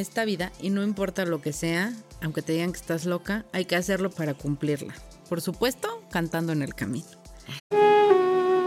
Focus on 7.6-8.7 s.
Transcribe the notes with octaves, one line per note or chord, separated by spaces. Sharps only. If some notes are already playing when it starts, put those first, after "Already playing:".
G#4
F#4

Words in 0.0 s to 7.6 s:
esta vida y no importa lo que sea, aunque te digan que estás loca, hay que hacerlo para cumplirla. Por supuesto, cantando en el camino.